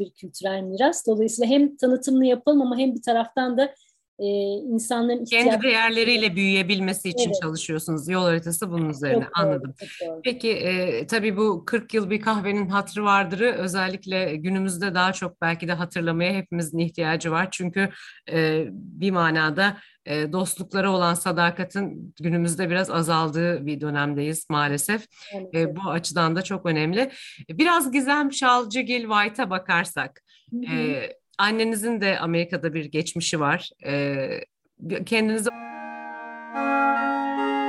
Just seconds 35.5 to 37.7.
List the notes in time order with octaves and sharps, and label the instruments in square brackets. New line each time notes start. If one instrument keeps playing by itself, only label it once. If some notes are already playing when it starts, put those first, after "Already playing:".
Already playing: [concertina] A#3 G#5
D#4
A#3
C#4 G#5
C#4 A#5
G#4 A#5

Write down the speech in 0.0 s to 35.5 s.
bir kültürel miras. Dolayısıyla hem tanıtımını yapalım ama hem bir taraftan da e, insanların kendi değerleriyle büyüyebilmesi için evet. çalışıyorsunuz. Yol haritası bunun üzerine çok anladım. Doğru, Peki e, tabii bu 40 yıl bir kahvenin hatırı vardırı özellikle günümüzde daha çok belki de hatırlamaya hepimizin ihtiyacı var. Çünkü e, bir manada e, dostluklara olan sadakatin günümüzde biraz azaldığı bir dönemdeyiz maalesef. Evet. E, bu açıdan da çok önemli. Biraz Gizem Şalcıgil White'a bakarsak, hı hı. E, Annenizin de Amerika'da bir geçmişi var. E, kendinizi